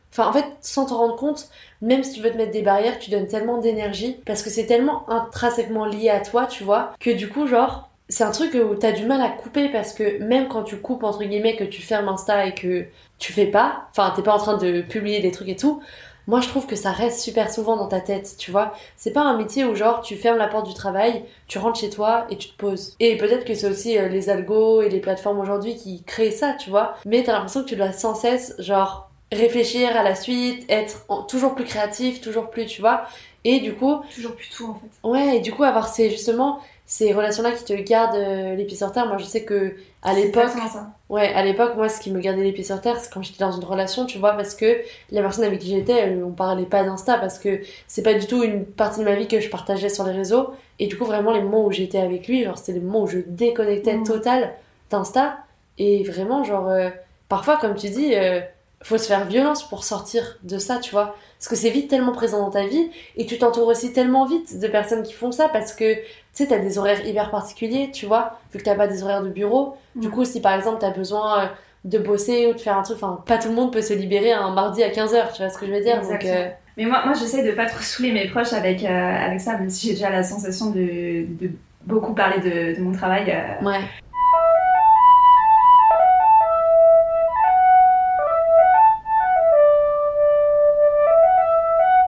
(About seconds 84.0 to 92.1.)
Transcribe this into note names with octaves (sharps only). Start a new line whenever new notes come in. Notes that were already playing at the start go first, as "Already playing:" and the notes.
B5
E5
F#5
A5
B5
B5
A5
B5
A5
E5
F#5
A5
E5
E5
B5
A5
F#5
D5
E5
E5
F#5
A5
A5
F#5
E5
D5
D5
D5
D5
E5
F#5
E5
E5
F#5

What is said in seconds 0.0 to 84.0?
Enfin, en fait, sans te rendre compte, même si tu veux te mettre des barrières, tu donnes tellement d'énergie parce que c'est tellement intrinsèquement lié à toi, tu vois, que du coup, genre, c'est un truc où t'as du mal à couper parce que même quand tu coupes, entre guillemets, que tu fermes Insta et que tu fais pas, enfin, t'es pas en train de publier des trucs et tout, moi je trouve que ça reste super souvent dans ta tête, tu vois. C'est pas un métier où genre tu fermes la porte du travail, tu rentres chez toi et tu te poses. Et peut-être que c'est aussi euh, les algos et les plateformes aujourd'hui qui créent ça, tu vois. Mais t'as l'impression que tu dois sans cesse, genre, réfléchir à la suite, être toujours plus créatif, toujours plus, tu vois. Et du coup, Toujours plus tout en fait. ouais, et du coup avoir ces, justement, ces relations-là qui te gardent euh, les pieds sur terre. Moi je sais que à C'est l'époque. Ouais, à l'époque, moi, ce qui me gardait les pieds sur terre, c'est quand j'étais dans une relation, tu vois, parce que la personne avec qui j'étais, on parlait pas d'Insta, parce que c'est pas du tout une partie de ma vie que je partageais sur les réseaux. Et du coup, vraiment, les moments où j'étais avec lui, genre, c'était les moments où je déconnectais Mhm. total d'Insta. Et vraiment, genre, euh, parfois, comme tu dis, euh, faut se faire violence pour sortir de ça, tu vois. Parce que c'est vite tellement présent dans ta vie, et tu t'entoures aussi tellement vite de personnes qui font ça, parce que, tu sais, t'as des horaires hyper particuliers, tu vois, vu que t'as pas des horaires de bureau. Du Mhm. coup, si par exemple t'as besoin euh, de bosser ou de faire un truc, enfin, pas tout le monde peut se libérer un mardi à 15h, tu vois ce que je veux dire Donc, euh, Mais moi, moi j'essaie de pas trop saouler mes proches avec, euh, avec ça, même si j'ai déjà la sensation de, de beaucoup parler de, de mon travail. euh, ouais.